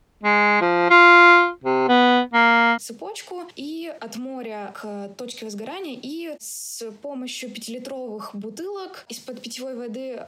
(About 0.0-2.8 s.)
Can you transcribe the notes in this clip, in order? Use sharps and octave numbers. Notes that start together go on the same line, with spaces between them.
G#3
F3
F4
C3
B3
A#3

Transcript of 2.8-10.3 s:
цепочку и от моря к точке возгорания, и с помощью пятилитровых бутылок из-под питьевой воды